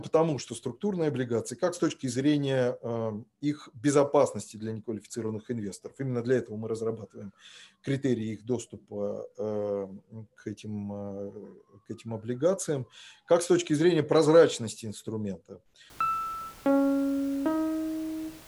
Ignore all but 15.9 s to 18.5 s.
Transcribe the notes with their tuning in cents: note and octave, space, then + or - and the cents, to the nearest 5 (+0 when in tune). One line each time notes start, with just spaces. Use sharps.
E6 +10
C#4 -5
D#4 +30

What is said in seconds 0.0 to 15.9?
потому, что структурные облигации, как с точки зрения э, их безопасности для неквалифицированных инвесторов, именно для этого мы разрабатываем критерии их доступа э, к этим, к этим облигациям, как с точки зрения прозрачности инструмента,